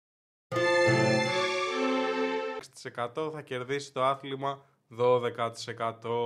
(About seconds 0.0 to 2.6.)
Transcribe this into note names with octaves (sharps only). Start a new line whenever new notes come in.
F3 F4 A5 A6 C7
A2 C3 F#3
F#3 C#5 C#6 D6
C4 A4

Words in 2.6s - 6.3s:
26%, θα κερδίσει το άθλημα 12%.